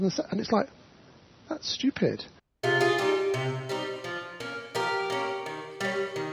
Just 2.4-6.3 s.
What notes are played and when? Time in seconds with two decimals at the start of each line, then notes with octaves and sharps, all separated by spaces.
2.63 C3 F4 G#4
2.81 F4 G#4
2.98 G3 C4 D#4 G4
3.34 C3
3.69 G3 C4 D#4
4.04 F3
4.40 A#3 C#4
4.75 F3 G4 A#4
5.10 A#3 C#4
5.46 D#3
5.81 G3 C#4
6.16 D#3